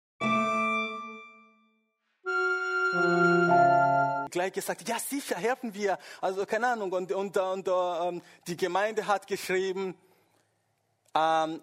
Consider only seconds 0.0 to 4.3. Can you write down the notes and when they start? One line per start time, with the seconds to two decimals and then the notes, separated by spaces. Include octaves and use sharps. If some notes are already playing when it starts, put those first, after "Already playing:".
0.21 A3 E5 D6
2.26 F#4 F6
2.93 F3
3.48 C#3 E5 F5 A5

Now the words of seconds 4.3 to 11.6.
gleich gesagt, ja sicher, helfen wir. Also keine Ahnung und, und, und äh, die Gemeinde hat geschrieben, ähm,